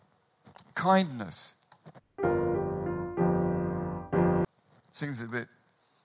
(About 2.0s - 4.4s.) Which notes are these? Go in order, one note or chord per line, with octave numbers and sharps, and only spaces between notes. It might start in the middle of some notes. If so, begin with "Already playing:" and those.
G4
G1 F2 F3 F4 A#4
G4
F4
G1 F2 F3 G4
G1 F2 F3 G4